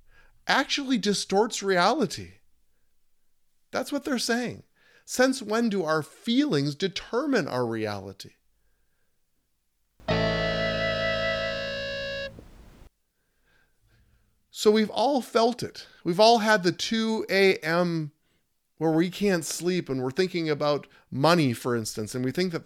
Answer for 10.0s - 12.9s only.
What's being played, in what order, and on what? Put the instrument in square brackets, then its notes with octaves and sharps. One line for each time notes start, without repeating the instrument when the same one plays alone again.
[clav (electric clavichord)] A1 A3 [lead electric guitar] C#5 D#5 [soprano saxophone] E5